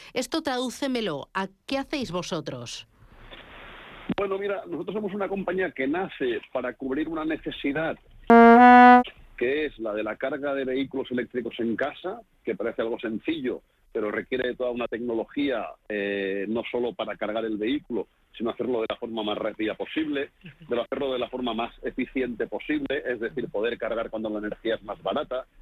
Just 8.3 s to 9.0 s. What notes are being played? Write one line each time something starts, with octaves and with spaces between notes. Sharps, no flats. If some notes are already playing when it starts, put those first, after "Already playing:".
Already playing: A#3
B3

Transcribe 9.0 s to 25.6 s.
que es la de la carga de vehículos eléctricos en casa, que parece algo sencillo, pero requiere de toda una tecnología, eh, no solo para cargar el vehículo, sino hacerlo de la forma más rápida posible, de hacerlo de la forma más eficiente posible, es decir, poder cargar cuando la energía es más barata,